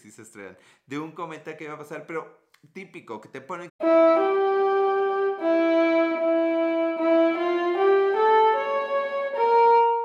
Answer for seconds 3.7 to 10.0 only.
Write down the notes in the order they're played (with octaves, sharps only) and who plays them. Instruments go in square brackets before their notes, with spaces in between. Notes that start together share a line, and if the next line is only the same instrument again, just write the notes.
[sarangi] E4
G4
E4
E4
E4
F4
G4
A4
C#5
A#4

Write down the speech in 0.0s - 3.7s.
sí se estrellan. De un cometa que iba a pasar, pero típico, que te ponen